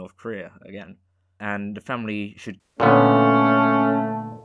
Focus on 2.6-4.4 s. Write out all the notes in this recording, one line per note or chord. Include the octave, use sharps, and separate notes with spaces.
A#2 D3 A3 B3 C#4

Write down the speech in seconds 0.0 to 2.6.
North Korea again, and the family should